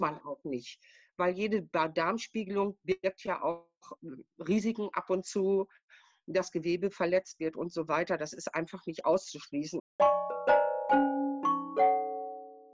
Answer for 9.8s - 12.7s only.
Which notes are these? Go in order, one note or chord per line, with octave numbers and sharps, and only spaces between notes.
D5 D#5 G#5 B5 C#6
B4
B4 C5 D5 D#5 G#5 A#5
C#4 C5 G#5
D#4 C#6
A4 C#5 F#5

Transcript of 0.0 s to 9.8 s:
man auch nicht weil jede Darmspiegelung birgt ja auch hm, Risiken ab und zu, das Gewebe verletzt wird und so weiter. Das ist einfach nicht auszuschließen.